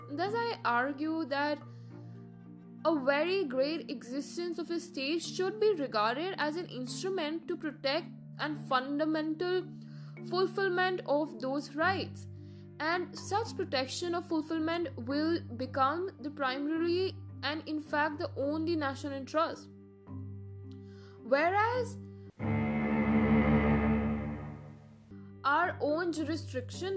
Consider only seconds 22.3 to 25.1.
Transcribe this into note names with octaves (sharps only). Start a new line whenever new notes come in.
D2 G#2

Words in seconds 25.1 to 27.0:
our own jurisdiction,